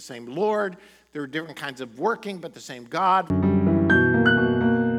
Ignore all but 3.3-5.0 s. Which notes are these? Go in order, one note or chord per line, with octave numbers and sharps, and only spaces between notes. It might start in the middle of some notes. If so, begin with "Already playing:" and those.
Already playing: F#2 D3
G3
E3
B2 G6
A#3
F#6
B2
A#3